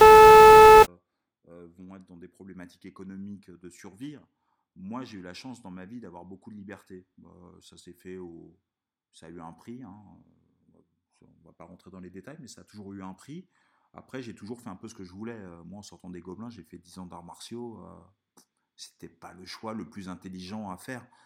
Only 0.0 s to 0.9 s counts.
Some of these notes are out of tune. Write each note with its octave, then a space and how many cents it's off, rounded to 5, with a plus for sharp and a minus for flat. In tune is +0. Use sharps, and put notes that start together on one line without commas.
A4 -20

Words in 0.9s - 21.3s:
vont être dans des problématiques économiques de survie, moi, j'ai eu la chance dans ma vie d'avoir beaucoup de liberté. ça s'est fait ça a eu un prix. Hein. On va pas rentrer dans les détails, mais ça a toujours eu un prix. Après, j'ai toujours fait un peu ce que je voulais. Euh, moi, en sortant des Gobelins, j'ai fait 10 ans d'arts martiaux. Euh, c'était pas le choix le plus intelligent à faire.